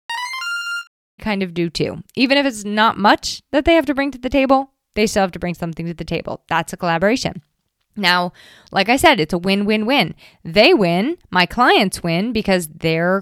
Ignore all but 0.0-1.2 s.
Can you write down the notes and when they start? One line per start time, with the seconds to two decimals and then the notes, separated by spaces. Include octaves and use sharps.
0.10 A#5
0.17 B5
0.25 C7
0.33 C6
0.41 F6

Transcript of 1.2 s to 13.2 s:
kind of do too. Even if it's not much that they have to bring to the table, they still have to bring something to the table. That's a collaboration. Now, like I said, it's a win win win. They win, my clients win because their